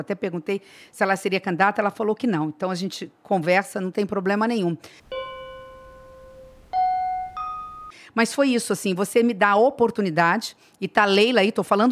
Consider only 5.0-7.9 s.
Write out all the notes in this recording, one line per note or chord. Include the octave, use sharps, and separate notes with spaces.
C5
F#5
D#6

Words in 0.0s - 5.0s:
Até perguntei se ela seria candidata, ela falou que não. Então a gente conversa, não tem problema nenhum.